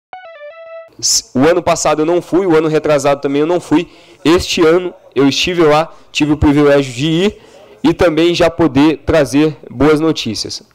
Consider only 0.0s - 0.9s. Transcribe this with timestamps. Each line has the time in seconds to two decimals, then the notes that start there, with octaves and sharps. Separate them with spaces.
0.13 F#5
0.25 E5
0.35 D5
0.50 E5
0.66 E5